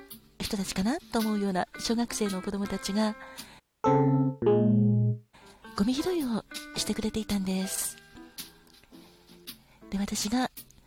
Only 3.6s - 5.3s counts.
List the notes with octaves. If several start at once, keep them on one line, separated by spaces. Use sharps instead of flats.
C#3 C4 A4
A#2 G#3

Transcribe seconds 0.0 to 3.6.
人たちかなと思うような小学生の子供たちが